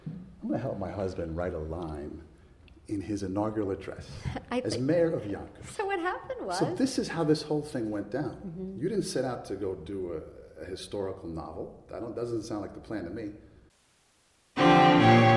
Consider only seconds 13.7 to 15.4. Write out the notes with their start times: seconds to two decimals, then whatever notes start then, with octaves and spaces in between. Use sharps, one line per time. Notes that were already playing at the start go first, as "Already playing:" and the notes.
14.58 D3 E3 F3 C4 G4
15.00 A#2 G4 C#5